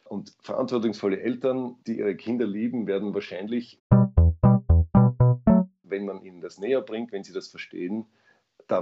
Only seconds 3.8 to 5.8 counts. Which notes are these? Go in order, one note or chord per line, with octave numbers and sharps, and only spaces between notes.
B2 G3
E2
B2 G3
E2
B2 G3
B2
F#3 A3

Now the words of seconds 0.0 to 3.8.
Und verantwortungsvolle Eltern, die ihre Kinder lieben, werden wahrscheinlich,